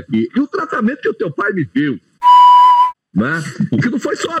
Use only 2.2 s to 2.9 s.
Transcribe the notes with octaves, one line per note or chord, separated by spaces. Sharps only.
B5